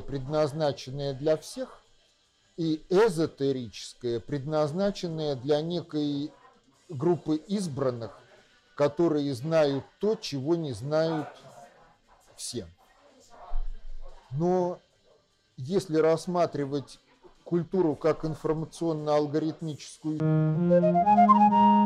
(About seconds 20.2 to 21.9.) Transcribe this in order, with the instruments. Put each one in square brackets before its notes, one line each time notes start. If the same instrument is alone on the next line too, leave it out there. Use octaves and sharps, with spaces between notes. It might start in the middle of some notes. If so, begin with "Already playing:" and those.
Already playing: [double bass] D#3
F3
[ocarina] C5
D#5
F5
[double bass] G#3 [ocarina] G#5
[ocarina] F5
C6
A#5
G#5
[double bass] G#3 [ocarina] A#5